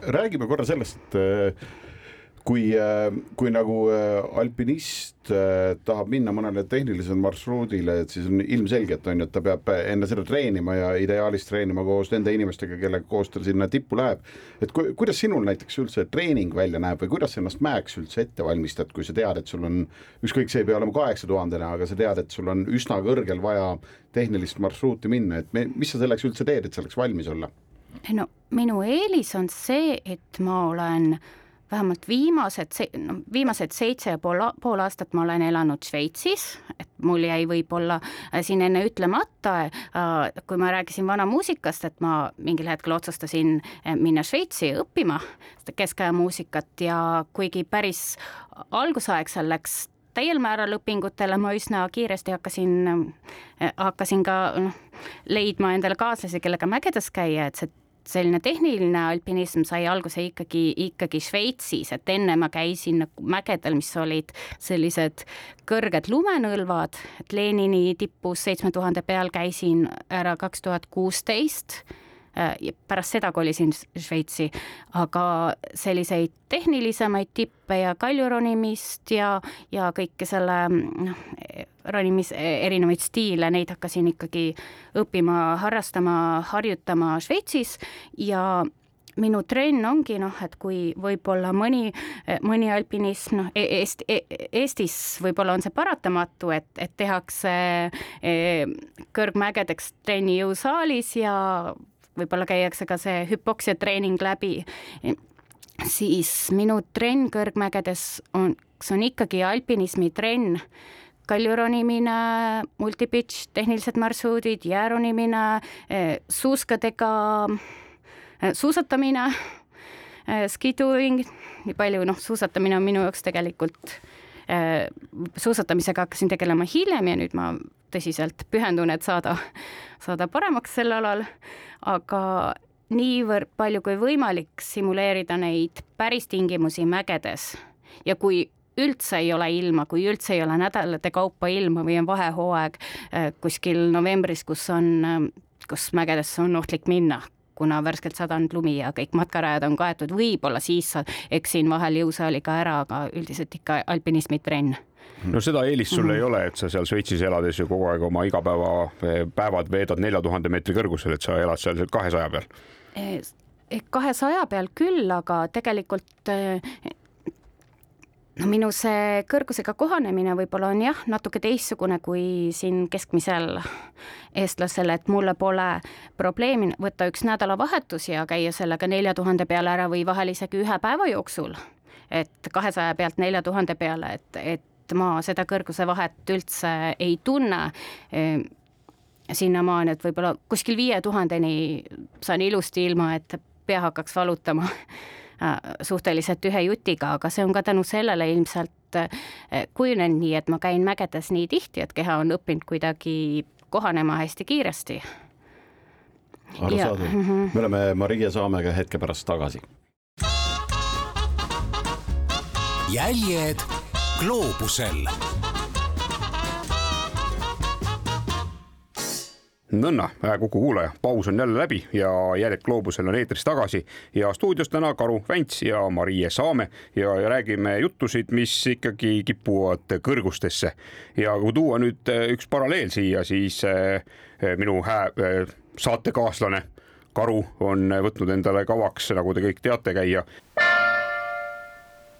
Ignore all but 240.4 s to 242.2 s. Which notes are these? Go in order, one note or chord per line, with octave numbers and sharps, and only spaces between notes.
D5 F5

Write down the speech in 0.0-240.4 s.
räägime korra sellest, et kui, äh, kui nagu äh, alpinist äh, tahab minna mõnele tehnilisele marsruudile, et siis on ilmselgelt on ju, et ta peab enne seda treenima ja ideaalis treenima koos nende inimestega, kellega koos ta sinna tippu läheb. et ku, kuidas sinul näiteks üldse treening välja näeb või kuidas sa ennast mäeks üldse ette valmistad, kui sa tead, et sul on ükskõik, see ei pea olema kaheksa tuhandene, aga sa tead, et sul on üsna kõrgel vaja tehnilist marsruuti minna, et me, mis sa selleks üldse teed, et selleks valmis olla? no minu eelis on see, et ma olen vähemalt viimased, no viimased seitse ja pool, pool aastat ma olen elanud Šveitsis, et mul jäi võib-olla äh, siin enne ütlemata, äh, kui ma rääkisin vanamuusikast, et ma mingil hetkel otsustasin äh, minna Šveitsi õppima keskaja muusikat ja kuigi päris algusaegsel läks täiel määral õpingutele, ma üsna kiiresti hakkasin, hakkasin ka noh, leidma endale kaaslasi, kellega mägedes käia, et see selline tehniline alpinism sai alguse ikkagi, ikkagi Šveitsis, et enne ma käisin nagu mägedel, mis olid sellised kõrged lumenõlvad, et Lenini tipus seitsme tuhande peal käisin ära kaks tuhat kuusteist pärast seda kolisin Šveitsi, aga selliseid tehnilisemaid tippe ja kaljuronimist ja, ja kõike selle noh, ronimis erinevaid stiile, neid hakkasin ikkagi õppima, harrastama, harjutama Šveitsis. Ja minu trenn ongi noh, et kui võib-olla mõni, mõni alpinism, noh Eest, e, Eestis võib-olla on see paratamatu, et, et tehakse e, kõrgmägedeks trenni jõusaalis ja võib-olla käiakse ka see hüpoksia treening läbi, siis minu trenn kõrgmägedes on, see on ikkagi alpinismi trenn. Kaljuronimine, multipitch, tehnilised marsruudid, jääronimine, e, suuskadega Äh, suusatamine, äh, skidoing, nii palju, noh, suusatamine on minu jaoks tegelikult suusatamisega hakkasin tegelema hiljem ja nüüd ma tõsiselt pühendun, et saada, saada paremaks sel alal, aga niivõrd palju kui võimalik simuleerida neid päris tingimusi mägedes ja kui üldse ei ole ilma, kui üldse ei ole nädalate kaupa ilma või on vahehooaeg kuskil novembris, kus on, kus mägedesse on ohtlik minna, kuna värskelt sadanud lumi ja kõik matkarajad on kaetud, võib-olla siis eksin vahel jõusaaliga ära, aga üldiselt ikka alpinismi trenn no seda eelist sul mm -hmm. ei ole, et sa seal Šveitsis elades ju kogu aeg oma igapäevapäevad veedad nelja tuhande meetri kõrgusel, et sa elad seal kahesaja peal? Eh, eh, kahesaja peal küll, aga tegelikult eh, no minu see kõrgusega kohanemine võib-olla on jah, natuke teistsugune kui siin keskmisel eestlasel, et mulle pole probleemi võtta üks nädalavahetus ja käia sellega nelja tuhande peale ära või vahel isegi ühe päeva jooksul. et kahesaja pealt nelja tuhande peale, et, et ma seda kõrguse vahet üldse ei tunne ehm, sinnamaani, et võib-olla kuskil viie tuhandeni saan ilusti ilma, et pea hakkaks valutama Äh, suhteliselt ühe jutiga, aga see on ka tänu sellele ilmselt äh, kujunenud nii, et ma käin mägedes nii tihti, et keha on õppinud kuidagi kohanema hästi kiiresti. arusaadav, mhm. me oleme Maria Saamega hetke pärast tagasi. jäljed gloobusel nõnna, Kuku kuulaja, paus on jälle läbi ja Jäljed gloobusel on eetris tagasi ja stuudios täna Karu Vänts ja Marie Saame ja, ja räägime juttusid, mis ikkagi kipuvad kõrgustesse. ja kui tuua nüüd eh, üks paralleel siia, siis eh, minu hää eh, saatekaaslane Karu on võtnud endale kavaks, nagu te kõik teate, käia